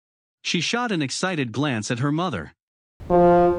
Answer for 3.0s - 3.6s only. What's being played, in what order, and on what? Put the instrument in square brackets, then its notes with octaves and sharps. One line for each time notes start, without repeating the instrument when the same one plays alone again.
[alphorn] F3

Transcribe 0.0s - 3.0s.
She shot an excited glance at her mother.